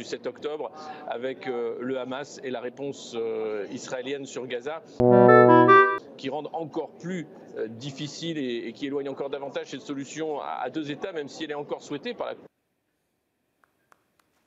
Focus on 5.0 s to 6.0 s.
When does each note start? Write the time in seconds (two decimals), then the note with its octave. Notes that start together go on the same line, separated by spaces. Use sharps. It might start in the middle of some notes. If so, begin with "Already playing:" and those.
Already playing: B2
5.09 G3
5.28 A4
5.48 E4
5.68 G4